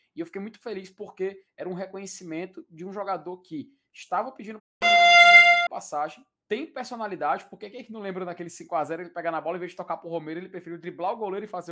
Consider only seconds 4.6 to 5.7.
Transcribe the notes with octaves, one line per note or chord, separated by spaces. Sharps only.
F5